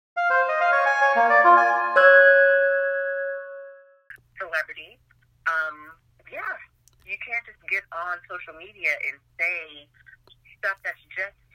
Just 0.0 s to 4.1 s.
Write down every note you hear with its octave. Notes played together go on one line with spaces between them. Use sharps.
F5
C5
D#5
F5
C#5
G#5
C#5
A#3
D5
F4
G#5
C#5 E6 F#6 G#6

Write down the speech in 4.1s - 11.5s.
celebrity. Um, yeah, you can't just get on social media and say stuff that's just